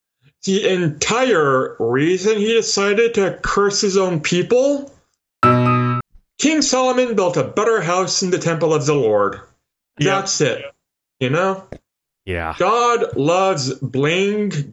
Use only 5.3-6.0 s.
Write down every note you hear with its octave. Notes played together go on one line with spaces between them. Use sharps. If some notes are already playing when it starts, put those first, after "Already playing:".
B2 E6
D#6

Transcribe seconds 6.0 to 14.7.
King Solomon built a better house in the temple of the Lord. That's it. You know? Yeah. God loves bling.